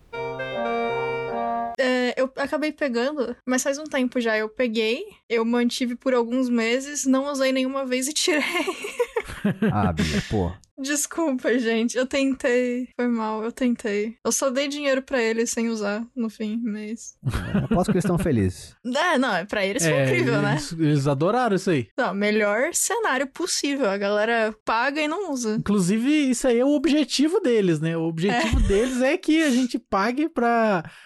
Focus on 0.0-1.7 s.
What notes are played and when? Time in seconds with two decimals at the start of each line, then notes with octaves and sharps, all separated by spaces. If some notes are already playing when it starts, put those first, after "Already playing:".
0.13 C3 A#4
0.39 C5
0.52 G3 A#3
0.65 A#4
0.89 C3
1.27 G3 A#3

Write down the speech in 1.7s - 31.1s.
É, eu acabei pegando, mas faz um tempo já. Eu peguei, eu mantive por alguns meses, não usei nenhuma vez e tirei. Ah, Bia, pô. Desculpa, gente. Eu tentei. Foi mal, eu tentei. Eu só dei dinheiro pra eles sem usar no fim, mas. Aposto que eles estão felizes. É, não, é pra eles foi É, incrível, né? eles, eles adoraram isso aí. Não, melhor cenário possível. A galera paga e não usa. Inclusive, isso aí é o objetivo deles, né? O objetivo deles é que a gente pague pra